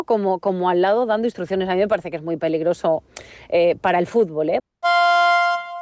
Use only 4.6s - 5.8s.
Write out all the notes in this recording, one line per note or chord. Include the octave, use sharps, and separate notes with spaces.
F5 C6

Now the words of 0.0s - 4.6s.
Como, como al lado dando instrucciones. A mí me parece que es muy peligroso eh, para el fútbol, ¿eh?